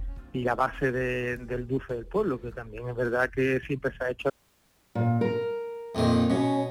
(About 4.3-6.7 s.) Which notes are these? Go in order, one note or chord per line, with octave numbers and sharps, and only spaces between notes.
A#2
A#4
F2 A#2 D#3
B2 C#4